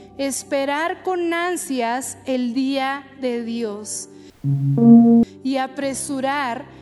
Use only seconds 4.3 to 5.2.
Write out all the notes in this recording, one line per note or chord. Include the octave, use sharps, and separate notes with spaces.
C#3
A#3